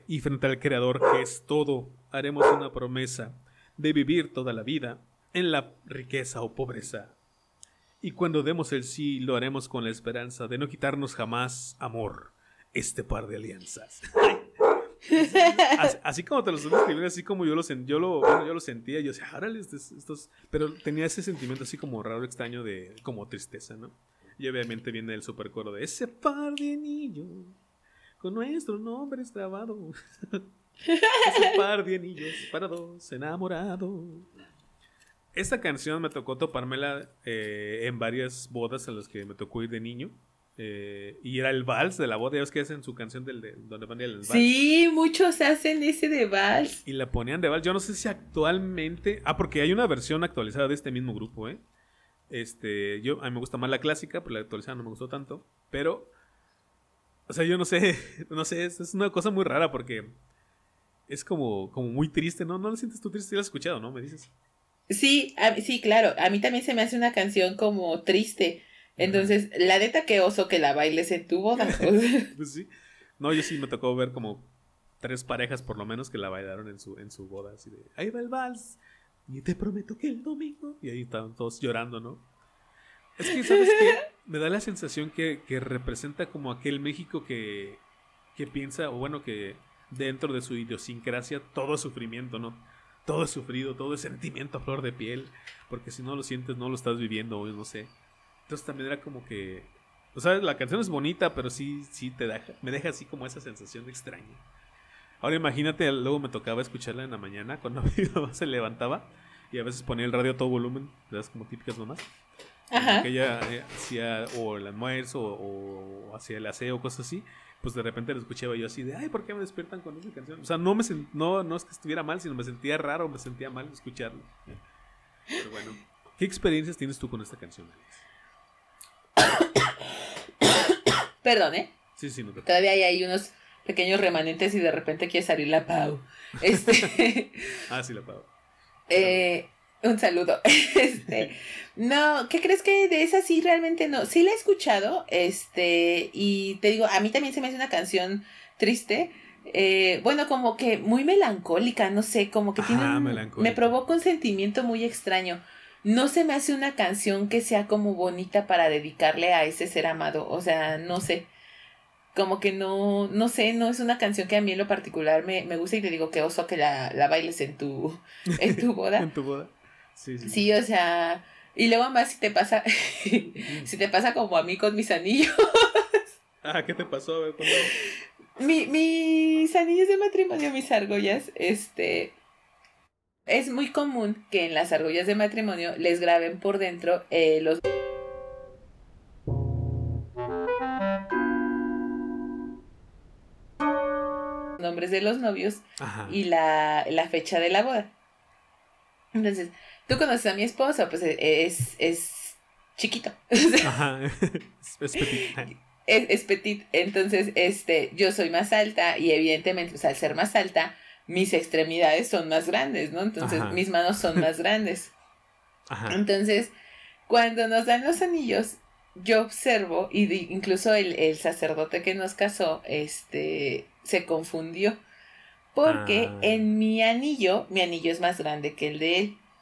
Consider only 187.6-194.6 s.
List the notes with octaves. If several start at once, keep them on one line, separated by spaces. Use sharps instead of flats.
G4 C5 C#5
E2 A#2 C#3
B2
F2
B4
C4
G3
B3 D4 F4 F#4 B5 G6
D4 C#5 D#5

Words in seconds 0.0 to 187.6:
Y frente al Creador, que es todo, haremos una promesa de vivir toda la vida en la riqueza o pobreza. Y cuando demos el sí, lo haremos con la esperanza de no quitarnos jamás, amor, este par de alianzas. así, como te lo estoy escribiendo, así como yo lo, yo lo, yo lo sentía, yo decía, árale, estos, pero tenía ese sentimiento así como raro, extraño de como tristeza, ¿no? Y obviamente viene el supercoro de ese par de anillos con nuestros nombres grabados. ese par de anillos para dos enamorados. Esta canción me tocó topármela eh, en varias bodas a las que me tocó ir de niño. Eh, y era el vals de la boda. Ya ves que hacen su canción del, de, donde van el vals. Sí, muchos hacen ese de vals. Y la ponían de vals. Yo no sé si actualmente. Ah, porque hay una versión actualizada de este mismo grupo, ¿eh? Este, yo, a mí me gusta más la clásica, pero la actualizada no me gustó tanto. Pero, o sea, yo no sé, no sé, es, es una cosa muy rara porque es como, como muy triste, ¿no? ¿No lo sientes tú triste? Si lo has escuchado, ¿no? Me dices. Sí, sí, claro. A mí también se me hace una canción como triste. Entonces, la neta que oso que la bailes en tu boda. pues sí. No, yo sí me tocó ver como tres parejas por lo menos que la bailaron en su, en su boda. Así de, ahí va el vals. Y te prometo que el domingo. Y ahí estaban todos llorando, ¿no? Es que, ¿sabes qué? Me da la sensación que, que representa como aquel México que, que piensa, o bueno, que dentro de su idiosincrasia todo es sufrimiento, ¿no? todo es sufrido, todo es sentimiento a flor de piel, porque si no lo sientes no lo estás viviendo, no sé. Entonces también era como que, o sea, la canción es bonita, pero sí, sí te deja, me deja así como esa sensación extraña. Ahora imagínate, luego me tocaba escucharla en la mañana cuando mi mamá se levantaba y a veces ponía el radio a todo volumen, ¿verdad? Como típicas mamás. Ajá. Que ella eh, hacía o el almuerzo o, o hacía el aseo, cosas así pues de repente lo escuchaba yo así de, ay, ¿por qué me despiertan con esa canción? O sea, no, me no, no es que estuviera mal, sino me sentía raro, me sentía mal escucharlo. Pero bueno, ¿qué experiencias tienes tú con esta canción, Perdón, ¿eh? Sí, sí, no te Todavía hay unos pequeños remanentes y de repente quiere salir la Pau. Este... ah, sí, la Pau. Eh, un saludo. Este, no, ¿qué crees que de esa sí realmente no? Sí la he escuchado, este, y te digo, a mí también se me hace una canción triste. Eh, bueno, como que muy melancólica, no sé, como que tiene. me provoca un sentimiento muy extraño. No se me hace una canción que sea como bonita para dedicarle a ese ser amado. O sea, no sé. Como que no, no sé, no es una canción que a mí en lo particular me, me gusta y te digo que oso que la, la bailes en tu, en tu boda. en tu boda. Sí, o sea, y luego más si te pasa, si te pasa como a mí con mis anillos. Ah, ¿qué te pasó? Mi, mis anillos de matrimonio, mis argollas, este, es muy común que en las argollas de matrimonio les graben por dentro eh, los